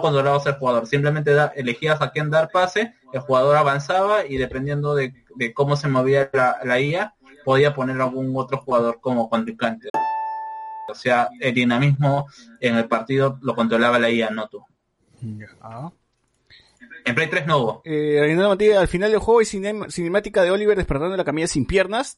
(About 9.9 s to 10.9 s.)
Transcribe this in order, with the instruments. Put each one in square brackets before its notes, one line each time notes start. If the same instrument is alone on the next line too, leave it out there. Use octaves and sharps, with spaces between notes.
[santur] A5